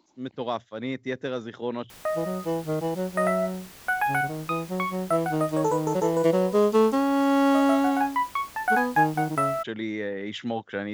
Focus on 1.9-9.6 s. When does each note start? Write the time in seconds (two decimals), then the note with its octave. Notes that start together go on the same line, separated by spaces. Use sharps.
2.05 D#5
2.16 E3
2.25 F#3
2.45 E3
2.66 D#3
2.81 E3
2.96 F#3
3.12 F#3
3.17 D#5
3.27 E5
3.88 F#5
4.01 G#5
4.09 C#3
4.15 F#5
4.22 C#3
4.28 D#3
4.49 E3 D#6
4.70 F#3
4.80 C#6
4.90 F#3
5.10 E3 E5
5.26 F#5
5.30 D#3
5.41 D#5
5.51 D#3
5.57 C#5
5.64 A4
5.71 D#3 B4
5.87 A4
5.95 F#3
6.01 E3 A4
6.17 B4
6.24 E3
6.33 F#3
6.53 G#3
6.73 A3
6.93 C#4
7.55 D#5
7.69 E5
7.84 F#5
7.97 F#5
8.01 G#5
8.16 B5
8.35 C#6
8.56 A5
8.68 A3 F#5
8.76 B3 G#5
8.96 D#3 G#5
9.17 D#3 F#5
9.30 D#3
9.37 C#3 E5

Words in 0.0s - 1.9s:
מטורף. אני את יתר הזיכרונות